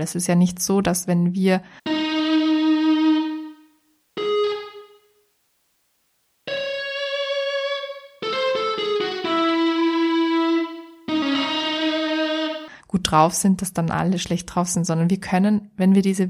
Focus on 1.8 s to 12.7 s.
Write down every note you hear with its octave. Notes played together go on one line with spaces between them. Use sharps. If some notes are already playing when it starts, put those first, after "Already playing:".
D#4
G#4
C#5
A4
C5
A4
G#4
F#4
E4
D#4
C#4
D#4